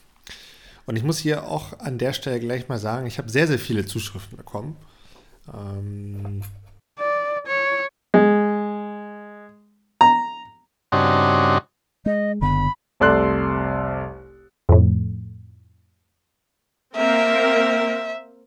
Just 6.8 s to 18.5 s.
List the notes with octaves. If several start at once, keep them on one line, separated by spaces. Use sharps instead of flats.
D5
C#5
G#3
A#5
G2 C#3 C4 D4 D#4 F#4
G#3 D#5
F#1 D3 B3 B5
F1 C2 A4 D5 C6 F#6
F2 A2
A#3 C4 A#4 E5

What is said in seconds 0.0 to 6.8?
Und ich muss hier auch an der Stelle gleich mal sagen, ich habe sehr, sehr viele Zuschriften bekommen. Ähm,